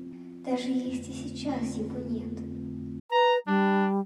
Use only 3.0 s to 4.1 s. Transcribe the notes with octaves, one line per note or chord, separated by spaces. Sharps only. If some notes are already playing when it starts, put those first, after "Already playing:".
B4 A#5
G3 D4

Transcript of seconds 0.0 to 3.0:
даже если сейчас его нет,